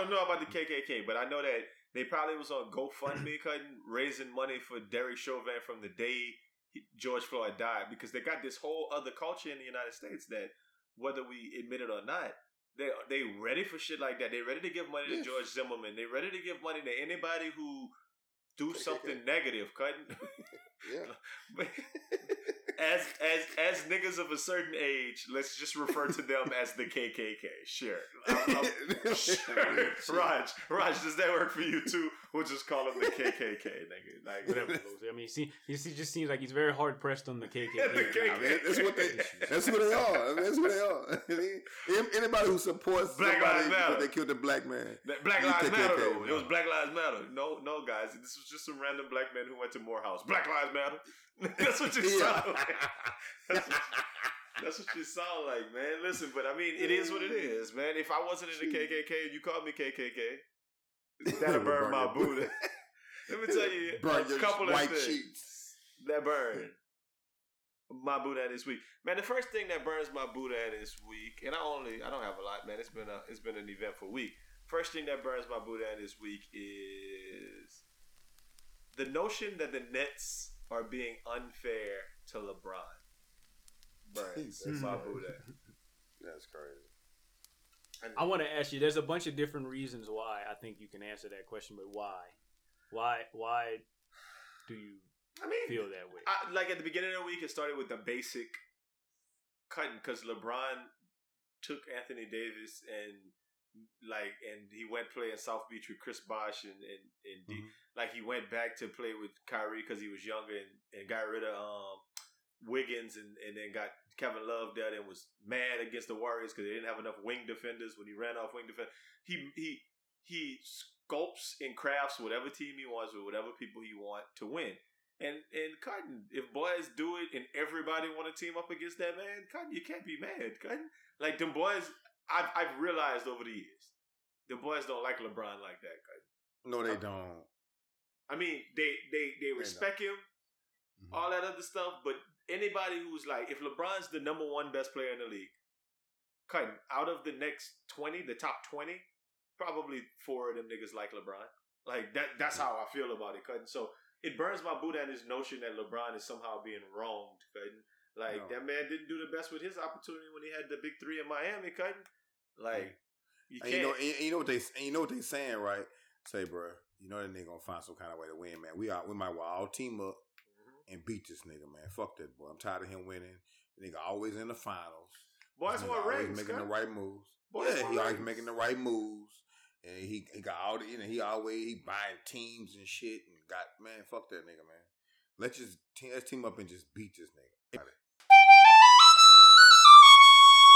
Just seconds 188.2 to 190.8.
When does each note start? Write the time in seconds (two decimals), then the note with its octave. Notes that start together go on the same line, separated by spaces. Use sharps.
188.30 G5
188.47 G5
188.65 A5
188.82 B5
188.99 E6
189.16 E6
189.57 F#6
189.71 E6
189.85 D6
190.02 C#6
190.19 C#6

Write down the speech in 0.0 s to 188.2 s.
don't know about the KKK, but I know that they probably was on GoFundMe cutting, raising money for Derek Chauvin from the day George Floyd died because they got this whole other culture in the United States that whether we admit it or not, they they ready for shit like that. They ready to give money to Yes. George Zimmerman. They ready to give money to anybody who do something negative, cutting. Yeah. But as as as niggas of a certain age, let's just refer to them as the KKK. Sure, I'm- I'm- sure. Raj, Raj, does that work for you too? We'll just call them the KKK, nigga. Like Whatever. I mean, see, he he just seems like he's very hard pressed on the KKK. The KKK. I mean, that's what they. That's who they are. I mean, that's who they are. I mean, anybody who supports Black somebody Lives Matter. they killed a black man. Black Lives KKK, Matter. Though. It was. Black Lives Matter. No, no, guys. This was just some random black men who went to Morehouse. Black Lives Matter. That's what you sound like. That's what, that's what you sound like, man. Listen, but I mean, it is what it is, man. If I wasn't in the KKK and you called me KKK, that'll burn my Buddha. Let me tell you Burn a couple of white things sheets. that burn my Buddha this week. Man, the first thing that burns my Buddha this week, and I only I don't have a lot, man. It's been a it's been an eventful week. First thing that burns my Buddha this week is the notion that the Nets are being unfair to LeBron. Burns That's my crazy. Buddha. That's crazy. I want to ask you. There's a bunch of different reasons why I think you can answer that question, but why? Why? Why do you I mean, feel that way? I, like at the beginning of the week, it started with the basic cutting because LeBron took Anthony Davis and like and he went play in South Beach with Chris Bosh and and, and D, Mhm. like he went back to play with Kyrie because he was younger and, and got rid of um Wiggins and, and then got Kevin Love there and was mad against the Warriors because they didn't have enough wing defenders when he ran off wing defense. He he he sculpts and crafts whatever team he wants with whatever people he want to win. And and Cotton, if boys do it and everybody want to team up against that man, Cotton, you can't be mad, Cotton. Like them boys, I've I've realized over the years, the boys don't like LeBron like that, No, they don't. I mean, they they they respect him, Mhm. all that other stuff, but anybody who's like, if LeBron's the number one best player in the league, Cotton, out of the next twenty, the top twenty, probably four of them niggas like LeBron. Like that. That's how I feel about it, Cutting. So it burns my boot at his notion that LeBron is somehow being wronged, Cutting. Like No. that man didn't do the best with his opportunity when he had the big three in Miami, Cutting. Like you And can't. you know, and you know what they, and you know what they saying, right? Say, bro, you know that nigga gonna find some kind of way to win, man. We are we might well all team up Mm-hmm. and beat this nigga, man. Fuck that boy. I'm tired of him winning. The nigga always in the finals. Boys Nigga want always rings. making the right moves. Boys yeah, he always rings. making the right moves. And he he got all the you know, he always he buying teams and shit and got man, fuck that nigga, man. Let's just team, let's team up and just beat this nigga.